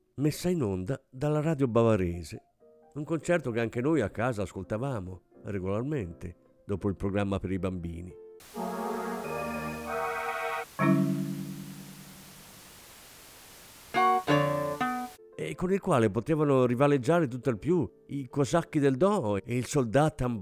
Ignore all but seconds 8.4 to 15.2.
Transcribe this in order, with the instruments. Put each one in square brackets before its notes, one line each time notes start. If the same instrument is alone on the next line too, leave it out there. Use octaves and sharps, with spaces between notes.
[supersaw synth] F#3 A3 A#3 G#4
D#2 A#3 D5 D#7
A#4 E5 F#5 G5 C#6 D#6
[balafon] D3 F#3 G3 C#4 E4
[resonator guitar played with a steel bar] A#3 F#4 F#5
F2 D3 G#3 C#5 D5
B3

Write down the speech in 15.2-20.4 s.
e con il quale potevano rivaleggiare tutt'al più i cosacchi del Do e il soldatam